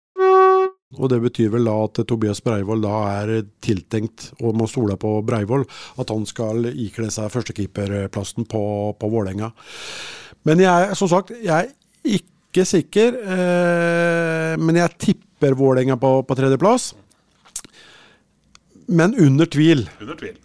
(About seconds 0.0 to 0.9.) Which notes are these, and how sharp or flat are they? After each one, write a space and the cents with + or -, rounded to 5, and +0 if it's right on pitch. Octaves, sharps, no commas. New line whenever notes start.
F#4 +40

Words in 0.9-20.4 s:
Og det betyr vel da at Tobias Breivoll da er tiltenkt, og man stoler på Breivoll, at han skal ikle seg førstekeeperplassen på, på Vålerenga. Men jeg, som sagt, jeg er ikke sikker. Eh, men jeg tipper Vålerenga på, på tredjeplass. Men under tvil. Under tvil.